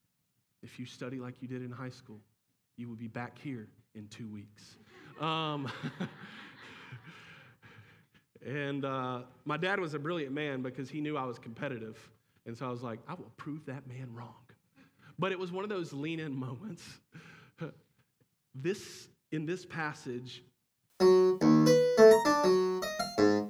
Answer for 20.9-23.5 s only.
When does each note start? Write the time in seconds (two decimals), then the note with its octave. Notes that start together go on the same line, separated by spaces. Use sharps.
21.00 F#3
21.42 D#2
21.66 B4
21.98 A3
22.11 A#5
22.25 D4
22.44 F#3
22.82 D#5
23.00 F5
23.18 G#2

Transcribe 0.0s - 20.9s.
if you study like you did in high school, you will be back here in two weeks. Um, and uh, my dad was a brilliant man because he knew I was competitive. And so I was like, I will prove that man wrong. But it was one of those lean in moments. this, in this passage,